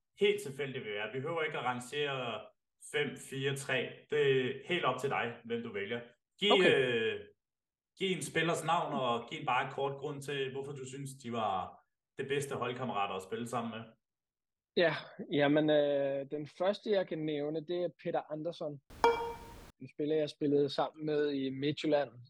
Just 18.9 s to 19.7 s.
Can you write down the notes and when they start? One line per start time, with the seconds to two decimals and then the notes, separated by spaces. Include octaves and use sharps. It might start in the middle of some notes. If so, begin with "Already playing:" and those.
19.04 A#4